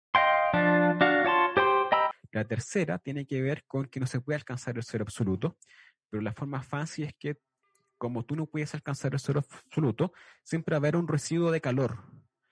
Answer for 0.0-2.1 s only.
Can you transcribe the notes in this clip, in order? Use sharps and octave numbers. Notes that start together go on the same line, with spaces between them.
D#5 F5 G5 C6
F3 D4 F4
D4 F#4 F5
F4 C#5 A5 C6
G4 C5 G5 C6
D#5 G5 A#5 B5 E6